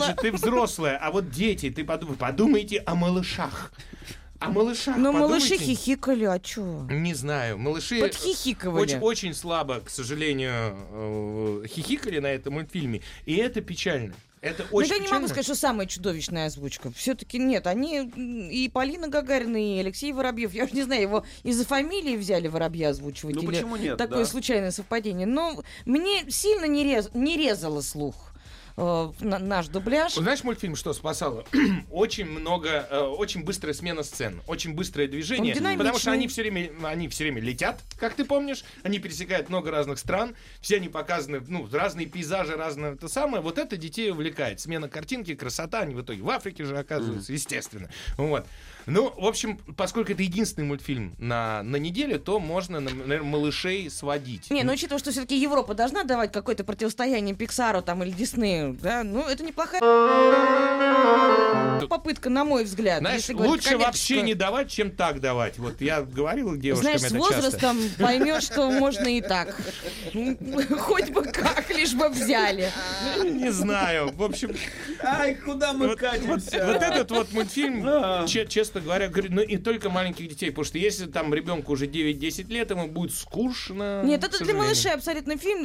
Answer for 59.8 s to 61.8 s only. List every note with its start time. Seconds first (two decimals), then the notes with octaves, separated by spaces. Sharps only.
59.81 A#3
60.07 C4
60.31 C#4
60.43 C4
60.55 C#4
60.80 C#4
60.92 C4
61.04 A#3
61.16 C4
61.29 A3
61.53 C3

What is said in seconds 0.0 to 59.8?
же, ты взрослая, а вот дети, ты подумай, подумайте о малышах. О малышах Но подумайте. малыши хихикали, а чё? Не знаю, малыши Подхихикывали. очень, очень слабо, к сожалению, э, хихикали на этом мультфильме, и это печально. Это Ну, очень я не печально. могу сказать, что самая чудовищная озвучка. Все-таки нет, они и Полина Гагарина, и Алексей Воробьев. Я уже не знаю, его из-за фамилии взяли Воробья озвучивать. Ну, или почему нет, Такое да. случайное совпадение. Но мне сильно не, рез- не резало слух э, на- наш дубляж. Знаешь, мультфильм что спасало? очень много, э, очень быстрая смена сцен, очень быстрое движение, потому что они все время, они все время летят, как ты помнишь, они пересекают много разных стран, все они показаны, ну, разные пейзажи, разное это самое. Вот это детей увлекает. Смена картинки, красота, они в итоге в Африке же оказываются, естественно. Вот. Ну, в общем, поскольку это единственный мультфильм на, на неделю, то можно, наверное, малышей сводить. Не, ну учитывая, что все-таки Европа должна давать какое-то противостояние Пиксару там или Диснею, да, ну это неплохая